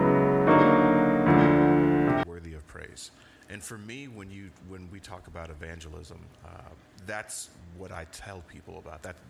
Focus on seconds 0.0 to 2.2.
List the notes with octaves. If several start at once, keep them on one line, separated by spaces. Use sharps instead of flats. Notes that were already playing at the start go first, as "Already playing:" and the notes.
Already playing: C#2 C#3 F#3 B3 E4
D3 F#3 A#3 D#4 F#4
D2 D3 F3
C3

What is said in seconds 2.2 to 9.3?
worthy of praise. And for me, when you when we talk about evangelism, uh, that's what I tell people about. That